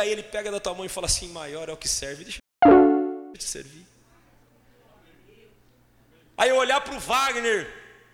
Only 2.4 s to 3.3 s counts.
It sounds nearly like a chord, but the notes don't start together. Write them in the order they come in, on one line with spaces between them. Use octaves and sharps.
F5 D4 A4 F#4